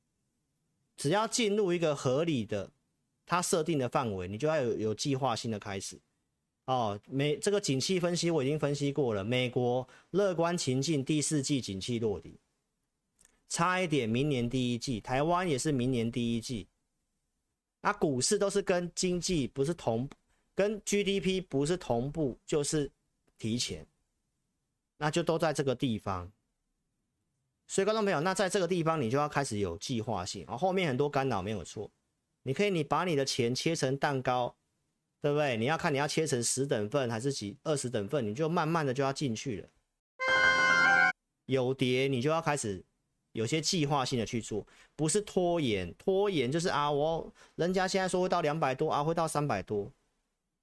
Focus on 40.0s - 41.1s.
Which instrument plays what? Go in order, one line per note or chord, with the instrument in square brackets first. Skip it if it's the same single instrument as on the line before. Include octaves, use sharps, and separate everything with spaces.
[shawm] C5
[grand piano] G6
F#6
G6
F#6
F6
F#6
[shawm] G5
F#5